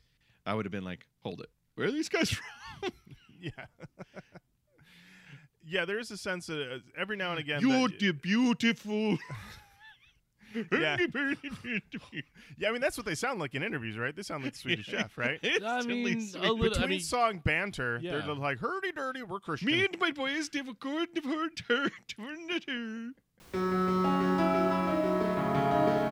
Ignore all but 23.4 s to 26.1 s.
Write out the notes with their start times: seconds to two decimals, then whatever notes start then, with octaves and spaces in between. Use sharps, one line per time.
23.54 F#3
23.71 F#3
23.88 F#3
24.04 C#4
24.20 F#3
24.38 E4
24.54 F#3
24.71 E4
24.87 D#4
25.03 F#3
25.21 A3
25.37 C#3
25.55 C#3
25.71 D#4
25.87 A3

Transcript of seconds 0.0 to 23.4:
I would have been like, hold it. Where are these guys from? Yeah. yeah, there is a sense that uh, every now and again. You're that- the beautiful. Yeah. yeah, I mean, that's what they sound like in interviews, right? They sound like the Swedish Chef, right? It's I mean, a little- Between I mean- song banter, Yeah. they're like, hurdy dirty, we're Christian. Me and my boys have a good of her turn.